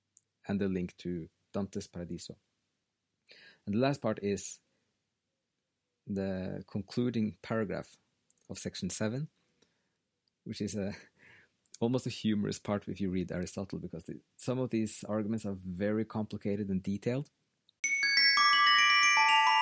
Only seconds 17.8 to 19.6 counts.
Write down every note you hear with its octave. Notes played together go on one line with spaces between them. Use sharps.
C#7
G#6
B6
D6
F#7
A#6
D7
B6
D7
A5
F7
B5